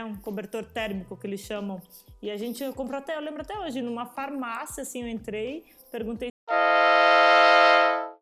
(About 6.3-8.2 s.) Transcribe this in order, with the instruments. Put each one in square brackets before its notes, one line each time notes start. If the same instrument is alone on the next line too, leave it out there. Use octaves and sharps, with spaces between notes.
[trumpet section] E4 A4 C5 D#5 F5